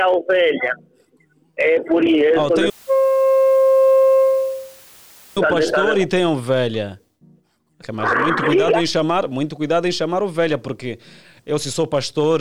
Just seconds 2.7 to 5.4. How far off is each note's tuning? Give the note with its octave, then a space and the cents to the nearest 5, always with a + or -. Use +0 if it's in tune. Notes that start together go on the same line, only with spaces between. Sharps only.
C5 +30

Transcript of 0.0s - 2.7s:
a ovelha. É por isso. Oh, tem